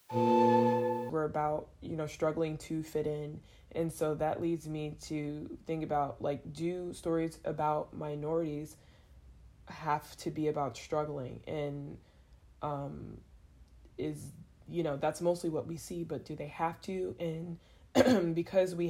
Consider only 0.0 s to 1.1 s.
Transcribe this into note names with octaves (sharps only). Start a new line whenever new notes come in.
A#2 B4 A5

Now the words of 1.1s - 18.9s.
were about you know struggling to fit in, and so that leads me to think about like do stories about minorities have to be about struggling? And um, is you know that's mostly what we see, but do they have to? And because we